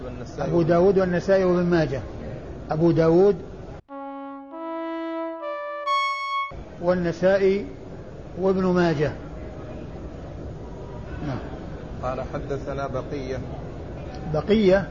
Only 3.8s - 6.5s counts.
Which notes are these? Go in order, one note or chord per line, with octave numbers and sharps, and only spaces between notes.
C#4
E4
D5
C#6